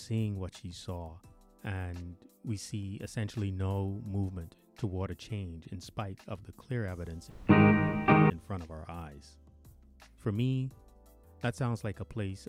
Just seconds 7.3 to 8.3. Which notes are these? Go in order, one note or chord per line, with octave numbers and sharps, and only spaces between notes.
G#2 D#3 G#3 D#4 G4
D#3 G#3 D#4 G4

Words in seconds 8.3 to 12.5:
in front of our eyes. For me, that sounds like a place